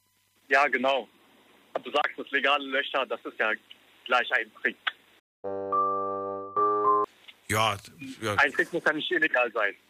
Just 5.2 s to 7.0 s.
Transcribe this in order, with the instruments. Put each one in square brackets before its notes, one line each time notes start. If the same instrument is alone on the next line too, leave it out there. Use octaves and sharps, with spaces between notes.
[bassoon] G2
[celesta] D6
[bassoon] G#2 [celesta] D6
[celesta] C6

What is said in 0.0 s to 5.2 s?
Ja, genau. Du sagst, das legale Löcher, das ist ja gleich ein Trick.